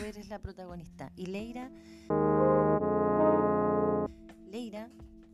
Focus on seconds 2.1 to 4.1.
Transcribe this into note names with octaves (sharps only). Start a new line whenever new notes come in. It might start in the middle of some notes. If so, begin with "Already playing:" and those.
Already playing: D#2 D#3 G#3
C5
F2 D3 G#3
D#4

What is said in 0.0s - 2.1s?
eres la protagonista. Y Leira,